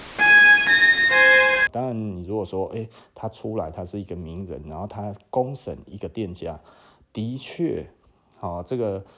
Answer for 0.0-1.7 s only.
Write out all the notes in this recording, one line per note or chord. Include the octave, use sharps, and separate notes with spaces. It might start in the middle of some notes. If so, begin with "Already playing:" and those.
G#5
A#6
C5 G#5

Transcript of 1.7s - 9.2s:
当然，你如果说，诶，他出来他是一个名人，然后他公审一个店家，的确，哦，这个